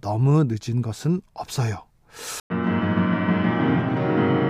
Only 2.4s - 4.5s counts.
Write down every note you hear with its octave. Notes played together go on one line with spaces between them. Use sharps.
F#2 A#2
G#2
G#2
F#2
F#2
G#2
F#2 A#2
C3 D#3
C3 D#3
D#3 F#3
C#3
G#2 C3